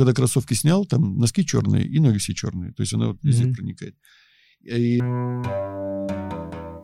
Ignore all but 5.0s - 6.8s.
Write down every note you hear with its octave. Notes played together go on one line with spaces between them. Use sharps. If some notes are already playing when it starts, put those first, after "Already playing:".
Already playing: B2
G2
F#2
E2
E2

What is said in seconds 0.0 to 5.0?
когда кроссовки снял, там носки черные и ноги все черные, то есть она вот везде mm-hmm. проникает. И